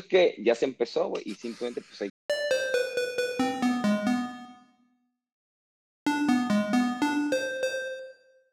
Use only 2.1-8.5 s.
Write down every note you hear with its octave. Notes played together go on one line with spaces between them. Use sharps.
D5
C5
B4
B4
B4
C4
B3
G#3
B3
D4
B3
G#3
B3
D4
C5
C5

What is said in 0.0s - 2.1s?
que ya se empezó, güey. Y simplemente pues hay